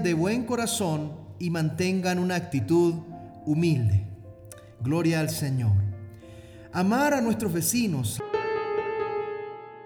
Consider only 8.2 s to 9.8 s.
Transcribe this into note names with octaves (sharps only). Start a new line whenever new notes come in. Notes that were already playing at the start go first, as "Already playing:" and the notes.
Already playing: G#4
A4
G#4
A4
G#4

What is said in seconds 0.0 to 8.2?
de buen corazón y mantengan una actitud humilde. Gloria al Señor. Amar a nuestros vecinos,